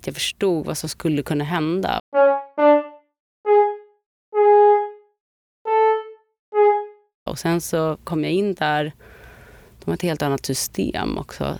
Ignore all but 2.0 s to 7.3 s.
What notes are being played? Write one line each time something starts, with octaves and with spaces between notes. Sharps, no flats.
C#4
D4
G#4
G#4
A4
G#4